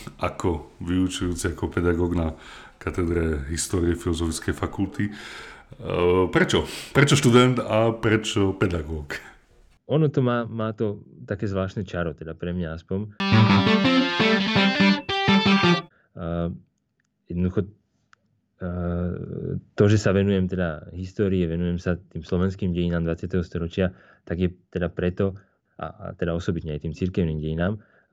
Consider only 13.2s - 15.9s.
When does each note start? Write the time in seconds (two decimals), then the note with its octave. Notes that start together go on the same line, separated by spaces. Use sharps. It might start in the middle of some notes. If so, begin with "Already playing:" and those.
Already playing: G3
13.32 A2
13.49 G2
13.67 A3
13.85 F3 C4
14.20 G3 A3
14.40 G3
14.48 A3
14.56 G3 C4
14.75 D4
14.81 G3
15.09 G4
15.28 G3 A4
15.46 G3
15.52 G4
15.64 F3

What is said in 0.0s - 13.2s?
ako vyučujúci, ako pedagóg na katedre histórie Filozofickej fakulty. E, prečo? Prečo študent a prečo pedagóg? Ono to má, má to také zvláštne čaro, teda pre mňa aspoň.